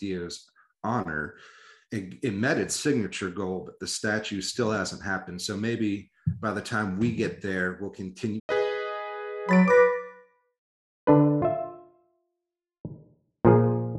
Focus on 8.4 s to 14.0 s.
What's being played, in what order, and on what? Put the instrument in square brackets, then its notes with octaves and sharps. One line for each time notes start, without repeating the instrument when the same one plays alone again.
[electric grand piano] G#4 B4 D#5
[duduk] F#3 [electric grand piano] B5 A6 D7
[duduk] B4 [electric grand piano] D6 A#6
[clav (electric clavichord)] D3 D4 B4
F4 E5
A#2 F3 G#4